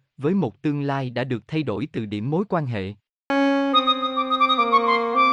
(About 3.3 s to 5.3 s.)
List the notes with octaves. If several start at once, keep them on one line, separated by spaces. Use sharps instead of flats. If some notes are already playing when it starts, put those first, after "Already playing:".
Already playing: C#4
C4 D#6
D#6
D#6
D6
D#6
D6
D#6
A#3 D6
C#6
C6
C4 D6